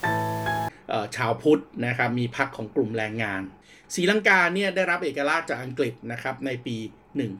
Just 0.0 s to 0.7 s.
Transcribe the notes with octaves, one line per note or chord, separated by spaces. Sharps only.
A2 E3 A5 A6
G#5 G#6